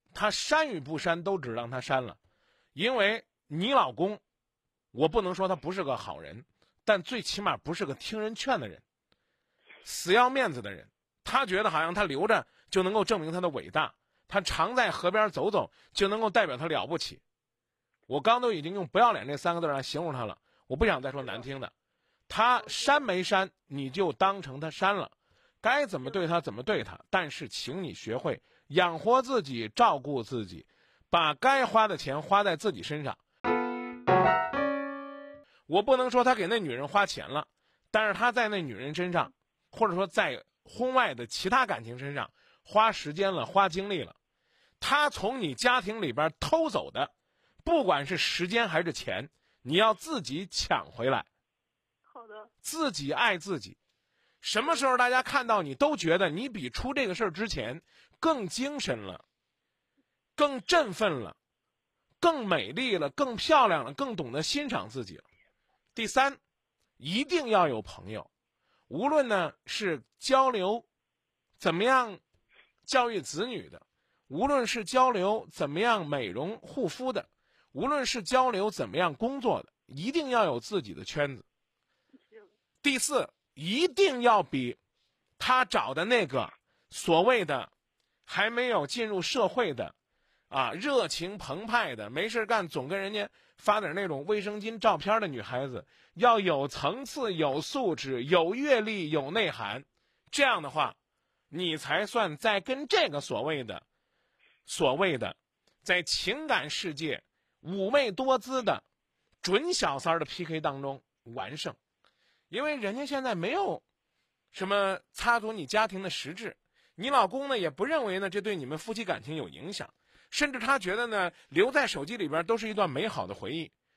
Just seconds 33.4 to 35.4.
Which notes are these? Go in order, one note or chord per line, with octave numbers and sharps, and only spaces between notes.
B3 F4 A4
C#2 A#2 F#3 C#4 F#4 C#5
E5 F#5 A#5 E6
C#4 D5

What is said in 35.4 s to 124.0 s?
我不能说他给那女人花钱了，但是他在那女人身上，或者说在婚外的其他感情身上花时间了，花精力了。他从你家庭里边偷走的，不管是时间还是钱。你要自己抢回来，好的。自己爱自己，什么时候大家看到你都觉得你比出这个事儿之前更精神了，更振奋了，更美丽了，更漂亮了，更懂得欣赏自己了。第三，一定要有朋友，无论呢是交流怎么样教育子女的，无论是交流怎么样美容护肤的。无论是交流怎么样工作的，一定要有自己的圈子。第四，一定要比他找的那个所谓的还没有进入社会的啊热情澎湃的没事干总跟人家发点那种卫生巾照片的女孩子要有层次、有素质、有阅历、有内涵。这样的话，你才算在跟这个所谓的所谓的在情感世界。妩媚多姿的 准小三儿的 PK 当中完胜，因为人家现在没有什么插足你家庭的实质，你老公呢也不认为呢这对你们夫妻感情有影响，甚至他觉得呢留在手机里边都是一段美好的回忆。